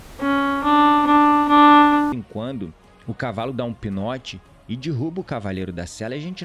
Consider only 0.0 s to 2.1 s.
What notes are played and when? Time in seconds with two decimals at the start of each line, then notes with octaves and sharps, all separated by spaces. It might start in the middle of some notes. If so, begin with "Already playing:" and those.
0.21 C#4
0.64 D4
1.07 D4
1.49 D4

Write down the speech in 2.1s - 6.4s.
em quando o cavalo dá um pinote e derruba o cavaleiro da cela e a gente